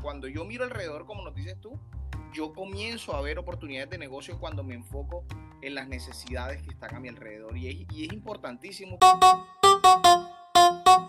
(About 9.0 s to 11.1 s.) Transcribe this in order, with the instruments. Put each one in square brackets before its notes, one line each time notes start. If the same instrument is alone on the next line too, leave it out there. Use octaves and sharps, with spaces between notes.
[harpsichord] F#4
F#4
G4
F#4
F4
F4
F#4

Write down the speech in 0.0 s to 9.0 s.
cuando yo miro alrededor, como nos dices tú, yo comienzo a ver oportunidades de negocio cuando me enfoco en las necesidades que están a mi alrededor. Y es, y es importantísimo